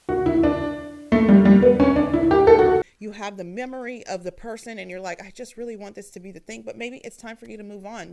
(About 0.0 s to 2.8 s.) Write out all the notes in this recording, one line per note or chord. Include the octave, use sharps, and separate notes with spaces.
F#4
E4
D4
A3
G3
G3
B3
C#4
D4
E4
G4
A4
F#4